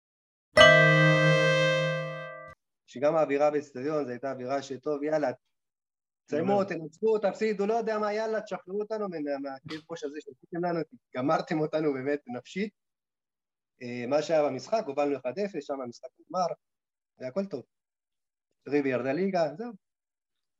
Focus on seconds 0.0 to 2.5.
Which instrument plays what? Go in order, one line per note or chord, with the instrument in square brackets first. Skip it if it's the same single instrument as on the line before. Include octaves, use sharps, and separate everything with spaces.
[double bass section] D#3 [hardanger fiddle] C5 [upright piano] D#5 E5 F#7 [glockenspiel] D6 G6 B6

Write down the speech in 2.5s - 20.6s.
שגם האווירה באצטדיון זו הייתה אווירה שטוב, יאללה, תסיימו, תנצחו, תפסידו, לא יודע מה, יאללה, תשחררו אותנו מהכאב ראש הזה שעשיתם לנו, גמרתם אותנו באמת נפשית. אה, מה שהיה במשחק, הובלנו 1-0, שם המשחק נגמר, והכל טוב. ריבי ירדה ליגה, זהו.